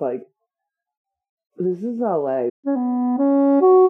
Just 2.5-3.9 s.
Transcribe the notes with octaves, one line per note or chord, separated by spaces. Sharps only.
C#4
B3
C#4
F#4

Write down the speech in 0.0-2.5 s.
like, "This is L.A.,